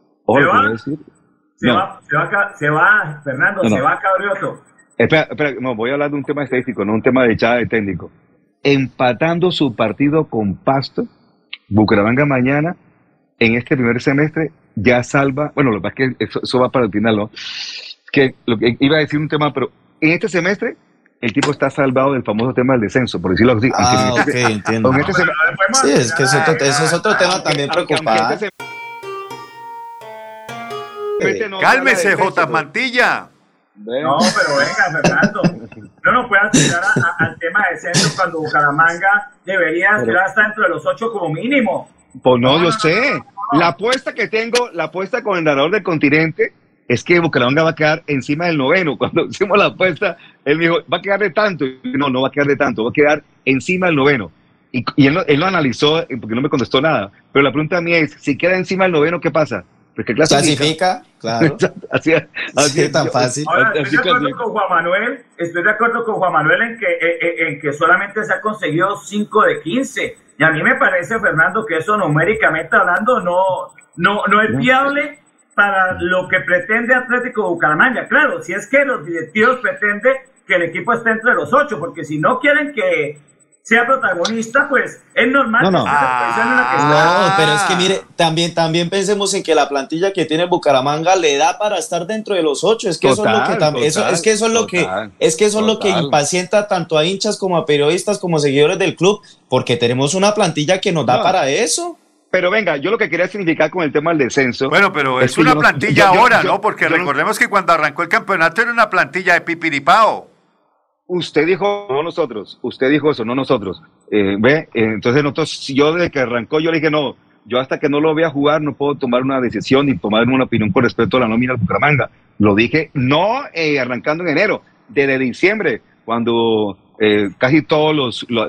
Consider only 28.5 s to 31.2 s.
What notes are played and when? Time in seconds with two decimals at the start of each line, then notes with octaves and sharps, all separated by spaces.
28.60 A#4
29.03 G4
29.30 A#4
30.01 A3
30.49 A#3
30.70 G#4